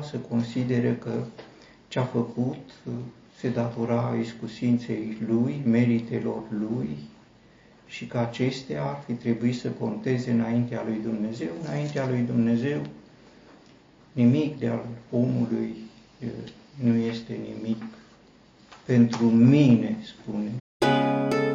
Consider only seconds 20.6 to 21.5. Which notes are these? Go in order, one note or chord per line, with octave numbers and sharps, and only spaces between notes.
C#3 G#3 B3 B4
A4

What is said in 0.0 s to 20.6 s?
să considere că ce a făcut se datora iscusinței lui, meritelor lui, și că acestea ar fi trebuit să conteze înaintea lui Dumnezeu. Înaintea lui Dumnezeu nimic de al omului nu este nimic pentru mine, spune,